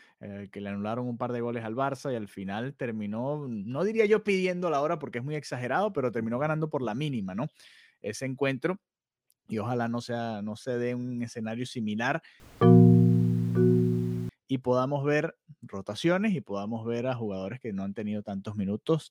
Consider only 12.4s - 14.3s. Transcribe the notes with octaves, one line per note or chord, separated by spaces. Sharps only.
A#2 F3 B3 F#4
A#2 F3 B3 F#4